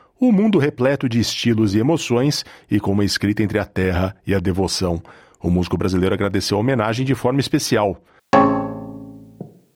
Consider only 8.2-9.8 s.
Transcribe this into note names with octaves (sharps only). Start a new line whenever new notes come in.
A1 C#3 C4 C#5 A5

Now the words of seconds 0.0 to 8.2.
o mundo repleto de estilos e emoções e com uma escrita entre a terra e a devoção. O músico brasileiro agradeceu a homenagem de forma especial.